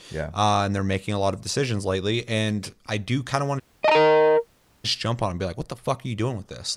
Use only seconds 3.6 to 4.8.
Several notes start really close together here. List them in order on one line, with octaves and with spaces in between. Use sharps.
D#5 A5 A#5 A#4